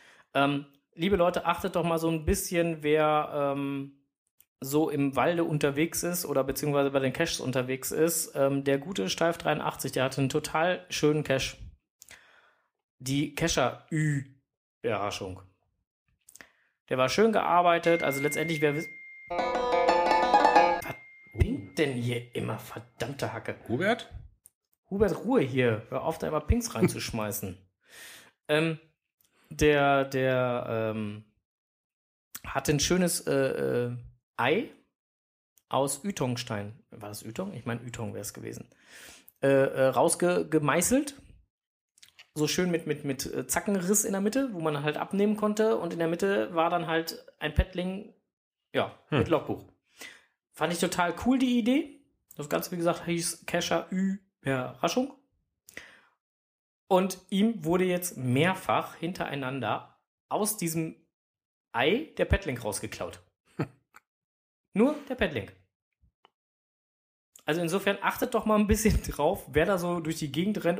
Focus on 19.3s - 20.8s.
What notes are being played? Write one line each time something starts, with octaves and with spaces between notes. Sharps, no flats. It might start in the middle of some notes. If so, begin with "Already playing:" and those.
Already playing: F3
B3
B3
F3
F3 A5
B3 A5
B3
G#5
D4
A5
F3 G#5